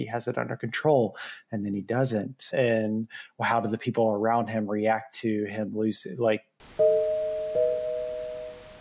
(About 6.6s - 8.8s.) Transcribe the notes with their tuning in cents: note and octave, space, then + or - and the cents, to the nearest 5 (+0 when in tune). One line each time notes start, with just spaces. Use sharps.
A4 +0 D#5 +0
B4 +0 D#5 +0